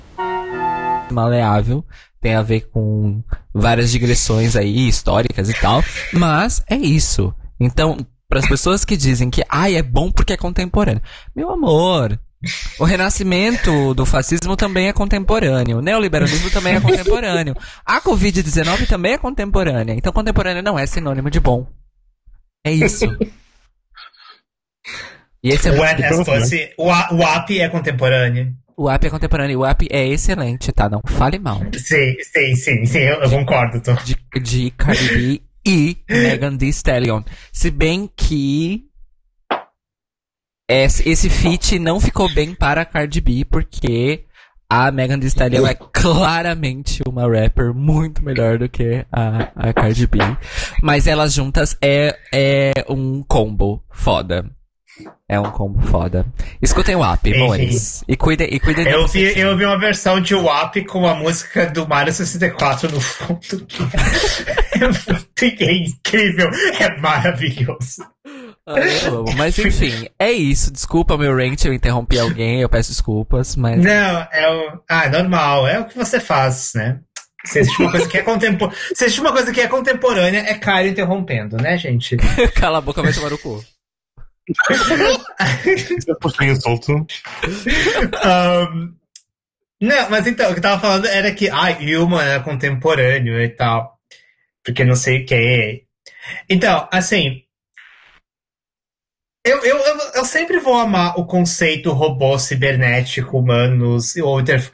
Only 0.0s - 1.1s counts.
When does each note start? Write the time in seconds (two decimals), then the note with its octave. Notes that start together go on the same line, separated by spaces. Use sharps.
0.19 F#3 F#4 F5 A#5
0.51 B2 E3 F5 A5